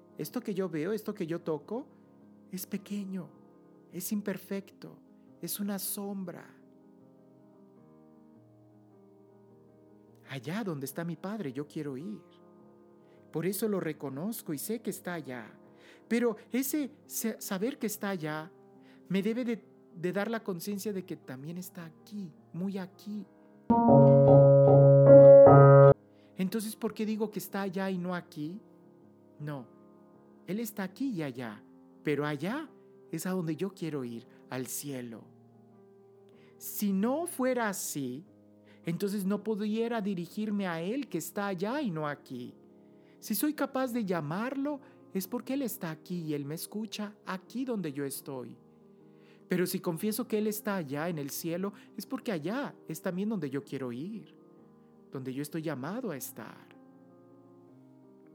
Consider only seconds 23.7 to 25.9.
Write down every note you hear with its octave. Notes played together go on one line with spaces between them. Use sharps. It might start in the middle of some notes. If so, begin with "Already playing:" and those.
Already playing: A#3
C#3
C#3
C#3
C#4
C#3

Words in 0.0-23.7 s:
esto que yo veo, esto que yo toco, es pequeño, es imperfecto, es una sombra. Allá donde está mi Padre yo quiero ir. Por eso lo reconozco y sé que está allá. Pero ese saber que está allá me debe de, dar la conciencia de que también está aquí, muy aquí.